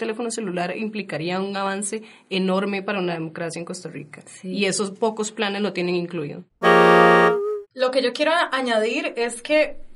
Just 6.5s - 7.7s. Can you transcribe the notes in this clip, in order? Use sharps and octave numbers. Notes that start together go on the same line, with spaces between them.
F3 A#3 G4 G#4 C#5 D#5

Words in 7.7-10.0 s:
Lo que yo quiero añadir es que